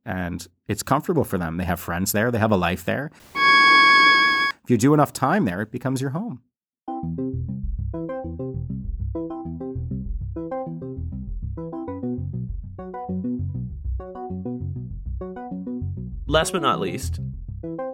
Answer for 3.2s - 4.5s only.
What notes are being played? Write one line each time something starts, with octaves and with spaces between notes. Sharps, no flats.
C#6 G#6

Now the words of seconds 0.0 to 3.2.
And it's comfortable for them. They have friends there, they have a life there.